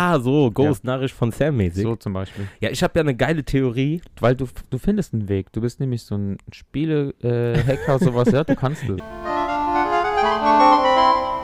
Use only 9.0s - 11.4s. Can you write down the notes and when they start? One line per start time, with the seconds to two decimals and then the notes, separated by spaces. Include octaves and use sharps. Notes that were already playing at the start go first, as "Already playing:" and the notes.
Already playing: A3
9.10 F4
9.25 D4 D#5
9.36 E5
9.47 D4 F5
9.66 F4
9.75 F#5
9.85 G#4
9.92 F5
10.03 G#4 F#5
10.17 G5
10.22 A3 B5
10.31 C6
10.41 D4 C#6
10.59 C4 C#6
10.72 C6
10.78 C4
10.84 B5
10.96 E4 C6
11.15 C4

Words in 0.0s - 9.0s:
Ah, so, Ghost Nachricht von Sam mäßig. so zum Beispiel. Ja, ich habe ja eine geile Theorie. Weil du, du findest einen Weg. Du bist nämlich so ein Spiele-Hacker, sowas, ja, du kannst es.